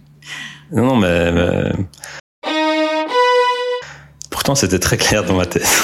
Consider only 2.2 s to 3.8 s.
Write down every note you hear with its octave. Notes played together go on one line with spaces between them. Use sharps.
D#4
B4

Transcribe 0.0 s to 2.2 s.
non, non, mais, mais